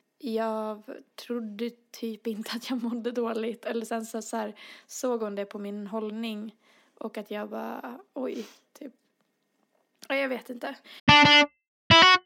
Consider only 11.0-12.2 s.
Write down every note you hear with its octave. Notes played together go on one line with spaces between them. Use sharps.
D4
D4
E4
F#4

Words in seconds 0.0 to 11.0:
jag trodde typ inte att jag mådde dåligt. Eller sen så, så här, såg hon det på min hållning och att jag bara oj, typ. Ja, jag vet inte.